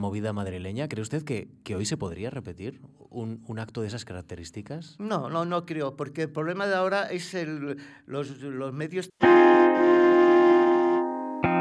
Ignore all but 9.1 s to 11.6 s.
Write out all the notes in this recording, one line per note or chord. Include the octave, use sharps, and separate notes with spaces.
C4 D#4 F4 G#4 C5
F4
F3 C4 D#4